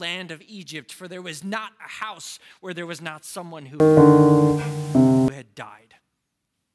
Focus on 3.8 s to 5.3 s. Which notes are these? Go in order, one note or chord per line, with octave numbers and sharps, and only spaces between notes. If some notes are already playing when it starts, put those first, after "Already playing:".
Already playing: D#3
D3
C3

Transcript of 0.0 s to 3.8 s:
land of Egypt, for there was not a house where there was not someone who